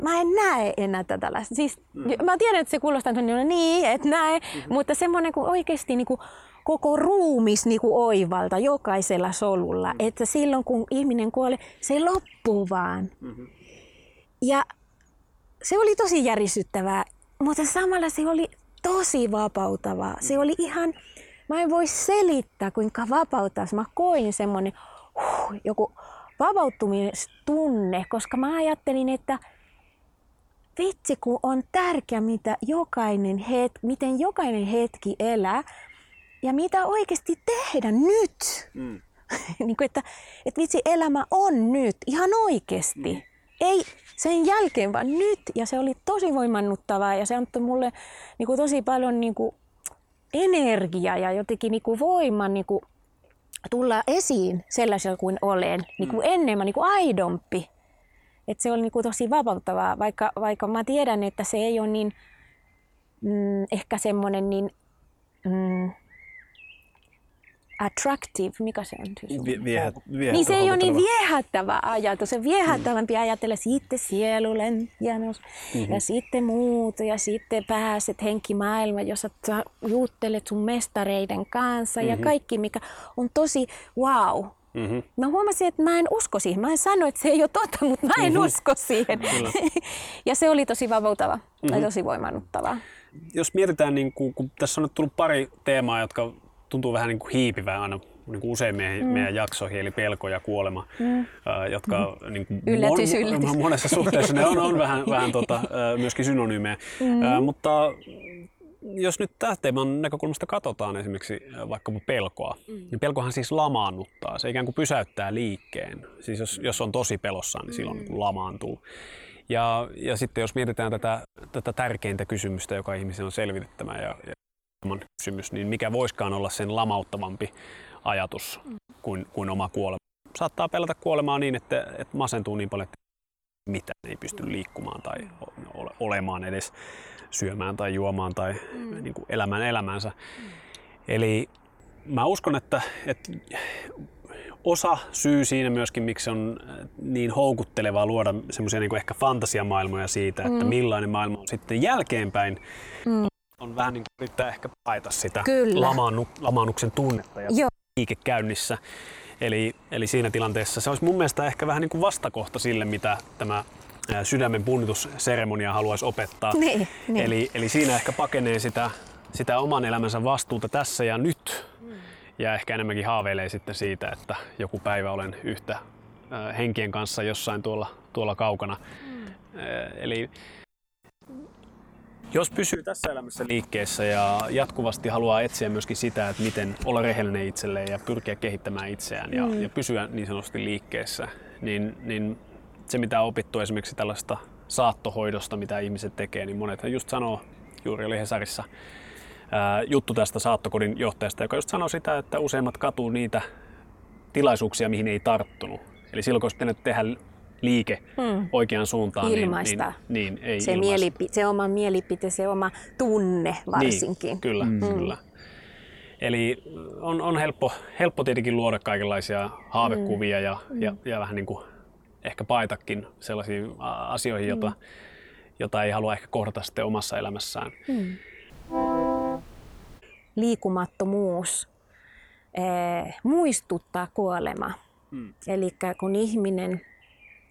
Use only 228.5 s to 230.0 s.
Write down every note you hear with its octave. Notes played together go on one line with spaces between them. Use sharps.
G2 C4 E4
E3
G2
E3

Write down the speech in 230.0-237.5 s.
Liikumattomuus eh, muistuttaa kuolema. Hmm. Eli kun ihminen